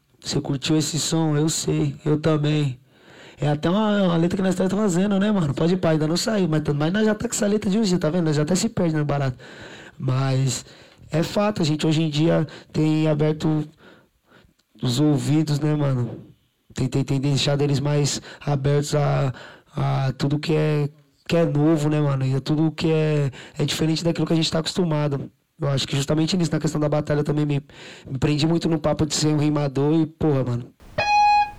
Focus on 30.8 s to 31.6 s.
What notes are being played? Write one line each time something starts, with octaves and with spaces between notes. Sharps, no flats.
G#5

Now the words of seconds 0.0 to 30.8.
Você curtiu esse som? Eu sei, eu também. É até uma, uma letra que nós estamos fazendo, né, mano? Pode ir, pai, ainda não saiu, mas, mas nós já tá com essa letra de dia, tá vendo? Nós já até se perde no barato. Mas é fato, a gente hoje em dia tem aberto os ouvidos, né, mano? Tem, tem, tem deixado eles mais abertos a, a tudo que é, que é novo, né, mano? E a tudo que é, é diferente daquilo que a gente tá acostumado. Eu acho que justamente nisso, na questão da batalha, também me, me prendi muito no papo de ser um rimador e, porra, mano,